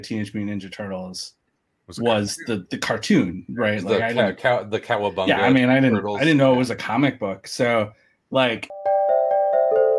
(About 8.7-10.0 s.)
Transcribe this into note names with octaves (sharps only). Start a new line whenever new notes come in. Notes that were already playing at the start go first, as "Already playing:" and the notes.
Already playing: D5 G5
D5 G5
C5 E5
D5 G5
C5 E5
A4
C5